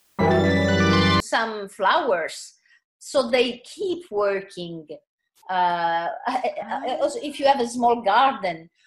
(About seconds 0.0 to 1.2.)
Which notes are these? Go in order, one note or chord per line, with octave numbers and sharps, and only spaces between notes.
F#2 E3 G3 B6
A6
B6
A6
F#6
D6
C6
C6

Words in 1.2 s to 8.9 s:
some flowers so they keep working uh, also if you have a small garden